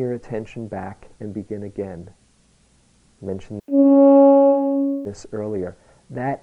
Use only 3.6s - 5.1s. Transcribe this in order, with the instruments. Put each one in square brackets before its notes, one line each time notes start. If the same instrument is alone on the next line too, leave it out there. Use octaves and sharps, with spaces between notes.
[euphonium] C#4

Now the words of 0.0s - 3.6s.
your attention back and begin again. Mentioned